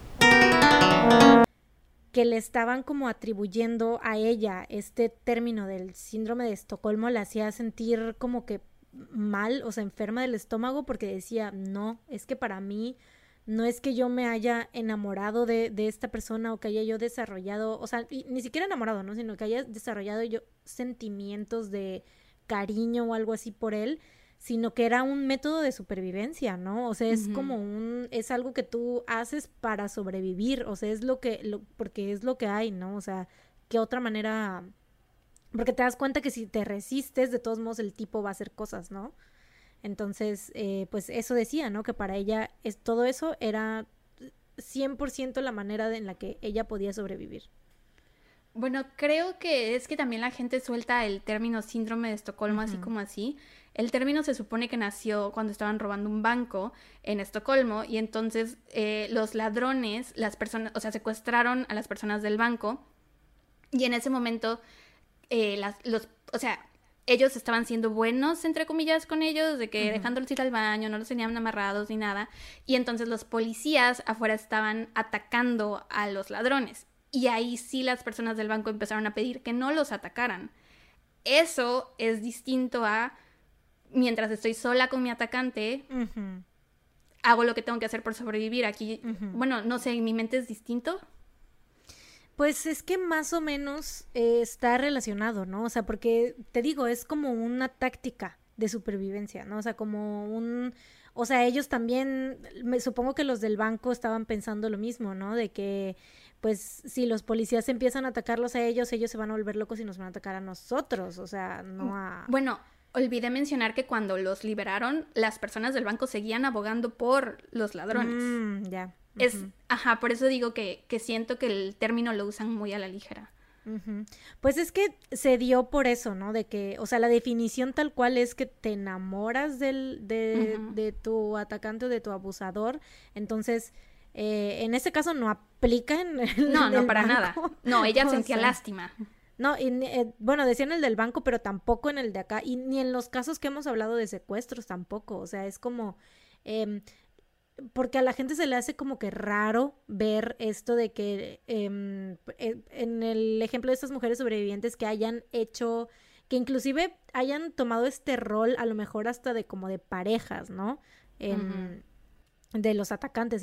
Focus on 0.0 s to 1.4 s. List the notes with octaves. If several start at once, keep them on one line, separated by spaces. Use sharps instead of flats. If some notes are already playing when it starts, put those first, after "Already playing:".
B3 A#4
G4
F#4
E4
D4
B3
F#3
E3
A#3
B3
C#4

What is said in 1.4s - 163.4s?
que le estaban como atribuyendo a ella este término del síndrome de Estocolmo la hacía sentir como que mal, o sea, enferma del estómago porque decía, no, es que para mí no es que yo me haya enamorado de, de esta persona o que haya yo desarrollado, o sea, y ni siquiera enamorado, ¿no? Sino que haya desarrollado yo sentimientos de cariño o algo así por él, sino que era un método de supervivencia, ¿no? O sea, es como un, es algo que tú haces para sobrevivir, o sea, es lo que, lo, porque es lo que hay, ¿no? O sea, ¿qué otra manera? Porque te das cuenta que si te resistes, de todos modos el tipo va a hacer cosas, ¿no? Entonces, eh, pues eso decía, ¿no? Que para ella es, todo eso era 100% la manera de- en la que ella podía sobrevivir. Bueno, creo que es que también la gente suelta el término síndrome de Estocolmo así como así. El término se supone que nació cuando estaban robando un banco en Estocolmo y entonces eh, los ladrones, las personas, o sea, secuestraron a las personas del banco y en ese momento eh, las, los, o sea, ellos estaban siendo buenos, entre comillas, con ellos, de que Ujú. dejándolos ir al baño, no los tenían amarrados ni nada. Y entonces los policías afuera estaban atacando a los ladrones. Y ahí sí las personas del banco empezaron a pedir que no los atacaran. Eso es distinto a mientras estoy sola con mi atacante, hago lo que tengo que hacer por sobrevivir. Aquí, bueno, no sé, en mi mente es distinto. Pues es que más o menos eh, está relacionado, ¿no? O sea, porque te digo, es como una táctica de supervivencia, ¿no? O sea, como un, o sea, ellos también, me supongo que los del banco estaban pensando lo mismo, ¿no? De que, pues, si los policías empiezan a atacarlos a ellos, ellos se van a volver locos y nos van a atacar a nosotros, o sea, no a... Bueno, olvidé mencionar que cuando los liberaron, las personas del banco seguían abogando por los ladrones. Mm, ya. Es, ajá, por eso digo que, que siento que el término lo usan muy a la ligera. Pues es que se dio por eso, ¿no? De que, o sea, la definición tal cual es que te enamoras del, de, de tu atacante o de tu abusador. Entonces, eh, en este caso no aplica en el No, no, para banco. nada. No, ella O sentía sea, lástima. No, y, eh, bueno, decían el del banco, pero tampoco en el de acá. Y ni en los casos que hemos hablado de secuestros tampoco. O sea, es como... em, porque a la gente se le hace como que raro ver esto de que em, eh, en el ejemplo de estas mujeres sobrevivientes que hayan hecho, que inclusive hayan tomado este rol a lo mejor hasta de como de parejas, ¿no? Em, De los atacantes.